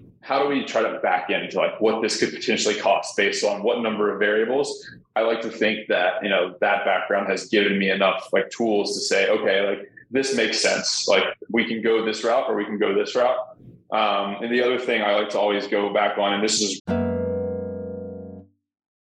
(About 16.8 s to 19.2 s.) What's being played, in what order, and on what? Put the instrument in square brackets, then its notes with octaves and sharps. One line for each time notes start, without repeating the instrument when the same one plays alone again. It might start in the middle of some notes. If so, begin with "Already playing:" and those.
[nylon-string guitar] F#2 G#3 A#3 B3 B4 E5